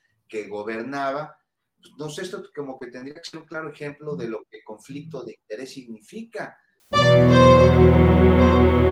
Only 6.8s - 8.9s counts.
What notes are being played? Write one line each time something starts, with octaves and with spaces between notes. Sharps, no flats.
E2 B2 F#3 D5
C5
C5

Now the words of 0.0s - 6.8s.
que gobernaba, pues, no sé, esto como que tendría que ser un claro ejemplo de lo que conflicto de interés significa.